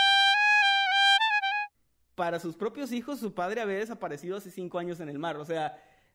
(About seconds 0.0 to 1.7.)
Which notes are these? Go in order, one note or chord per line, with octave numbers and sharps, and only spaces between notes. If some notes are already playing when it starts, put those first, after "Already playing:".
Already playing: G5
G#5
G5
F#5
G5
A5
G#5
G5
G#5